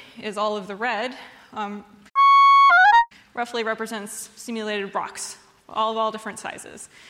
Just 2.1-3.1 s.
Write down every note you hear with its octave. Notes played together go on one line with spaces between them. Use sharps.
C#6
F5
F#5
G#5
A#5